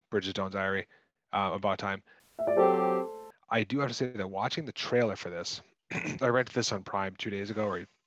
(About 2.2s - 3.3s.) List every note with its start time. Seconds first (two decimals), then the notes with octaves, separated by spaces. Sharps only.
2.39 E5
2.47 D5
2.57 F#3 C4 G4 A4 C5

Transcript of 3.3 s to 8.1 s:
I do have to say that watching the trailer for this, I rented this on Prime two days ago, or maybe